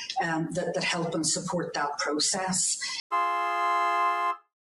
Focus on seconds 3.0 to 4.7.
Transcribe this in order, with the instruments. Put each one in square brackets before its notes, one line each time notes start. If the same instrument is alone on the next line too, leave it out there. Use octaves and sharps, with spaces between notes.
[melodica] F4 G#4 C6 E6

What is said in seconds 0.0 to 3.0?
um, that, that help and support that process.